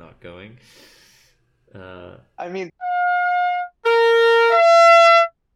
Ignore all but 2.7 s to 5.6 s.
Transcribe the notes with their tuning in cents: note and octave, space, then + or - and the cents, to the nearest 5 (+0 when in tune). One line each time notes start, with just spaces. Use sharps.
F5 +40
A#4 -15
E5 +40